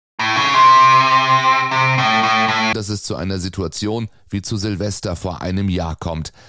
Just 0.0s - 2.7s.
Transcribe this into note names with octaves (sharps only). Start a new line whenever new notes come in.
A2
C#3
C3
C3
A2
A2
A2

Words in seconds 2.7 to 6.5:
dass es zu einer Situation wie zu Silvester vor einem Jahr kommt.